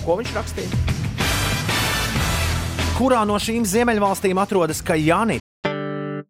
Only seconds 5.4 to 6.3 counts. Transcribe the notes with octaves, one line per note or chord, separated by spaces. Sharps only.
D3 G3 D4